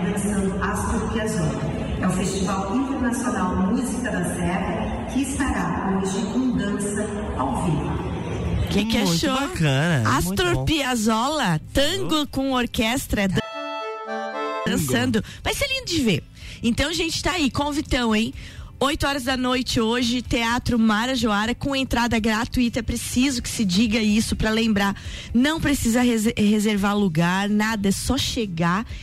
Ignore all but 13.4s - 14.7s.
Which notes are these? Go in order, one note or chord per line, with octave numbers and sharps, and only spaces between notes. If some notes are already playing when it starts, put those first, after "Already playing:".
Already playing: E5 A5
D4
A4
A3 D5 G5
D4 A4 C5 E5